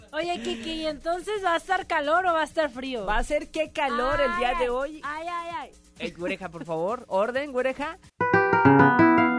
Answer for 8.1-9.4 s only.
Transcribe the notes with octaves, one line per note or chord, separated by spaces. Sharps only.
B4
G4
A#4
C#3
B3
E4
F5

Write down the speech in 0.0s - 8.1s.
Oye, Kiki, ¿y entonces va a estar calor o va a estar frío? Va a ser qué calor el día Ay, de hoy. Ay, ay, ay. Ey, güereja, por favor, orden, güereja.